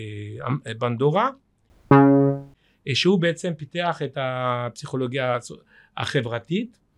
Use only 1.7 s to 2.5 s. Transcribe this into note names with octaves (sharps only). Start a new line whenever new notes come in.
C#3